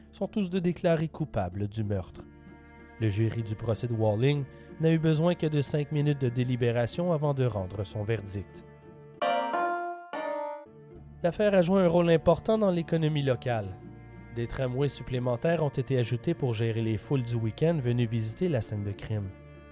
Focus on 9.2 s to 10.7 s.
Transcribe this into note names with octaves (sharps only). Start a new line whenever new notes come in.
A#3 C4 G4 D5 F5
F4
D4 D#4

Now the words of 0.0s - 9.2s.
sont tous deux déclarés coupables du meurtre. Le jury du procès de Walling n'a eu besoin que de cinq minutes de délibération avant de rendre son verdict.